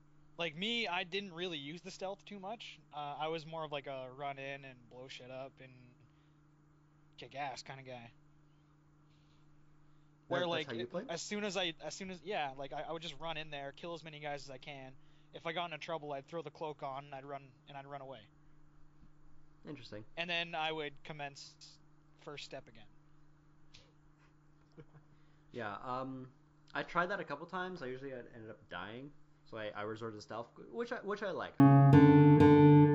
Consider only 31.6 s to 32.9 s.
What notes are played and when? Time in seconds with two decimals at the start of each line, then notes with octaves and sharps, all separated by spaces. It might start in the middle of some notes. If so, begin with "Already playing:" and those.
Already playing: C#3
31.93 D3
32.40 D3